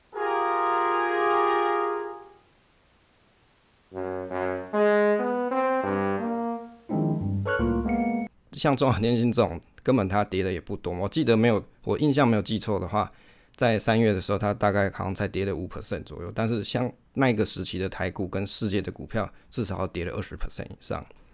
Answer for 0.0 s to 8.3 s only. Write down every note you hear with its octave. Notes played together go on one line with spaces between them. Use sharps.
F4 G4 G#4 A#4
F#2
F#2
G#3
B3
C4
G2
A#3
D#3 F3 G#3 C4 D4 E4
G2
A4 B4 C#5 C#6 F6 F#6
C2 A2 A#3 F4 A#4
G#3 A#3 B3 F5 C#7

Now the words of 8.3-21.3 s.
像中华电信这种。根本它跌的也不多，我记得没有，我印象没有记错的话，在三月的时候，它大概好像才跌了五 percent 左右。但是像那个时期的台股跟世界的股票，至少要跌了二十 percent 以上。